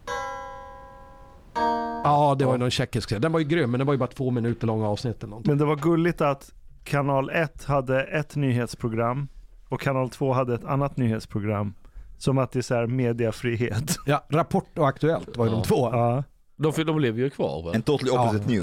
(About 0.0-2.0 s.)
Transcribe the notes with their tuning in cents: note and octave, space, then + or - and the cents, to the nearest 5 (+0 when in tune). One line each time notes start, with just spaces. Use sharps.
C#4 -45 B4 +20
A#3 +0 D#4 +0